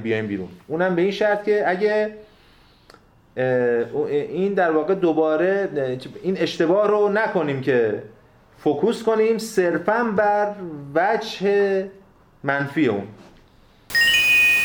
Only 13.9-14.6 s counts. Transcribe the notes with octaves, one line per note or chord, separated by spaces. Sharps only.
A#6
F7
F#7
D#7